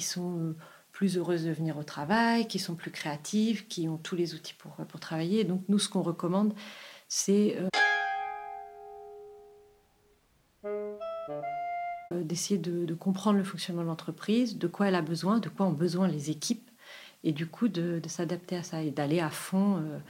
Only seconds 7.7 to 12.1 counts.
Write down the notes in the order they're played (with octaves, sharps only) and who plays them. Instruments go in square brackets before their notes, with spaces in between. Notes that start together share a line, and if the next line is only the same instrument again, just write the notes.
[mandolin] G#4 F5 G5 G#5
[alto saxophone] G#3
E5
D3
F5